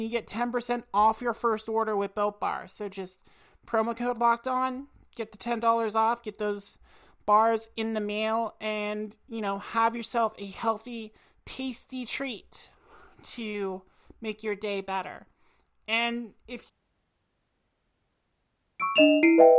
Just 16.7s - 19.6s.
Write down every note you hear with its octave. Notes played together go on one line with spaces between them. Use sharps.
C#6 E6 D7
D4 D#5 E7 F7
E4 C7 D7 D#7
B4 D#5 E5 G5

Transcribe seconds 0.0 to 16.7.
you get 10% off your first order with Built Bar. So just promo code locked on, get the $10 off, get those bars in the mail, and, you know, have yourself a healthy, tasty treat to make your day better. And if